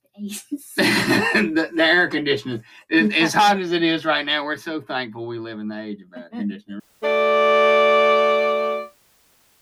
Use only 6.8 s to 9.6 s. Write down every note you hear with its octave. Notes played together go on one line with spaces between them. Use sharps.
A3 F#4 D5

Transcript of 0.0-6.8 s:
the aces. the, the air conditioning. It, as hot as it is right now, we're so thankful we live in the age of air conditioning,